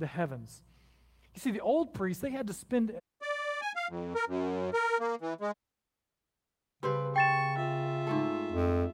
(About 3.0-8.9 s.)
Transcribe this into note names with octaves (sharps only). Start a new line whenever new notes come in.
D5
G#5
F5
F2
A#4
F#2
A#4
A#3
E3
G#3
C#3 G3 C4 B4 C5
G5 C#6 A6 E7
F4 E5
G#2 A3 A4
F2